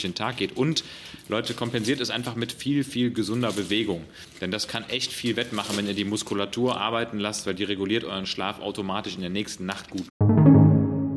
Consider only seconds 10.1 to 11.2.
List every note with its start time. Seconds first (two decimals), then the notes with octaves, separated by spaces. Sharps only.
10.21 G#2
10.29 A3
10.37 D#3
10.46 C#4
10.54 G#2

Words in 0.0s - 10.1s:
den Tag geht. Und Leute, kompensiert es einfach mit viel, viel gesunder Bewegung. Denn das kann echt viel wettmachen, wenn ihr die Muskulatur arbeiten lasst, weil die reguliert euren Schlaf automatisch in der nächsten Nacht gut